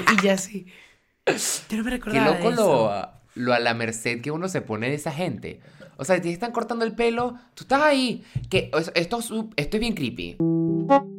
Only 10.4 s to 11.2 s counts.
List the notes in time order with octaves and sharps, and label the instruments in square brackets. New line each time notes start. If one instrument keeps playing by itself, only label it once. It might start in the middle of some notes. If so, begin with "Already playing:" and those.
Already playing: [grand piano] E3
G3
[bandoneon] C#4